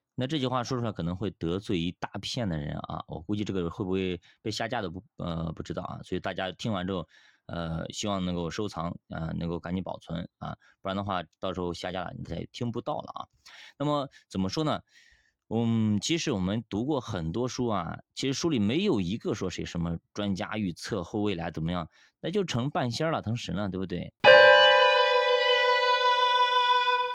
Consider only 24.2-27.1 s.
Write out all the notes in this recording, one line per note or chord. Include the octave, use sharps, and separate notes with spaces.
B4 C5 D5 G#5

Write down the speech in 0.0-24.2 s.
那这句话说出来可能会得罪一大片的人啊，我估计这个会不会被下架都不呃不知道啊，所以大家听完之后，呃希望能够收藏啊，能够赶紧保存啊，不然的话到时候下架了你再也听不到了啊。那么怎么说呢？嗯，其实我们读过很多书啊，其实书里没有一个说谁什么专家预测后未来怎么样，那就成半仙了，成神了，对不对？